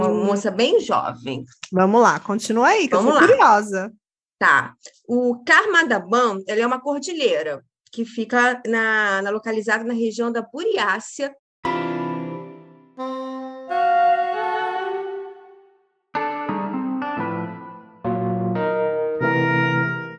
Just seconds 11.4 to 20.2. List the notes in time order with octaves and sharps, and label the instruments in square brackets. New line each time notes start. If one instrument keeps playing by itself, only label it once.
[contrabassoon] C3 [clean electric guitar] E3 D4 [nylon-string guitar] F4 [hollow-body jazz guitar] B5
[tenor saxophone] C4
[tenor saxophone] F#4 [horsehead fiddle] F5
[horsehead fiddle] A4
G4
[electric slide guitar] D4 A4
G3 A3 D#4 G#4
C4
D4
A2 F3 B4
[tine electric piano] A#2 F#3 F4
D#4 A#4 D#5
[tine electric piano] C3 E3 A3 [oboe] A#4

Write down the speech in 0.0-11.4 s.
Uma moça bem jovem. Vamos lá, continua aí, que Vamos eu tô lá. curiosa. Tá. O Karmadaban, ele é uma cordilheira que fica na, na, localizada na região da Buriácia,